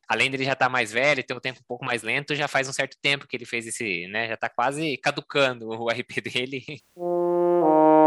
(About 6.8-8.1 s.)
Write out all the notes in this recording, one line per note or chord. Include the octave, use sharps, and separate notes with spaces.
F3
D#3